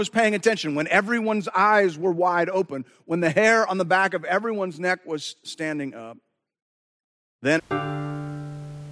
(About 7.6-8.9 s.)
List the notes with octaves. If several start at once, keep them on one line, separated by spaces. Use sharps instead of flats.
D3 G4 F5